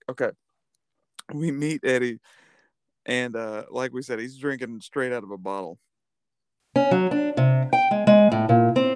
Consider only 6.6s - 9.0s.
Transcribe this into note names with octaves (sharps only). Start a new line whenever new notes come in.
C#4
F#3
D4
C3
G5
G#3
G#3
A2
A#2
C4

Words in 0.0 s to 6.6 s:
Okay, we meet Eddie, and uh, like we said, he's drinking straight out of a bottle.